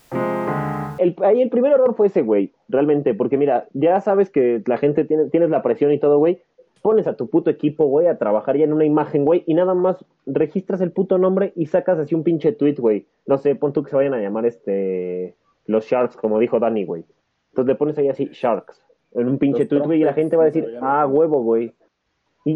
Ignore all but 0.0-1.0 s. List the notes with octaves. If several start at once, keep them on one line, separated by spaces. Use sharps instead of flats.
C3 F3 G#3
D#2 D3 G#3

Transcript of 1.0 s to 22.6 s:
el, ahí el primer error fue ese, güey, realmente, porque mira, ya sabes que la gente tiene, tienes la presión y todo, güey, pones a tu puto equipo, güey, a trabajar ya en una imagen, güey, y nada más registras el puto nombre y sacas así un pinche tweet, güey. No sé, pon tú que se vayan a llamar este, los Sharks, como dijo Dani, güey. Entonces le pones ahí así, Sharks, en un pinche Los tweet, güey, y la gente va a decir, ah, huevo, güey. Y